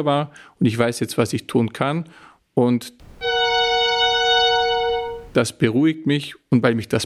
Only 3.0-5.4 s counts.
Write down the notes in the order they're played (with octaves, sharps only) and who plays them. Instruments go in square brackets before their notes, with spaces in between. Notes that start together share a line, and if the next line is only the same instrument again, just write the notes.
[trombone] A#4 [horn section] F#5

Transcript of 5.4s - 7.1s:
das beruhigt mich. Und weil mich das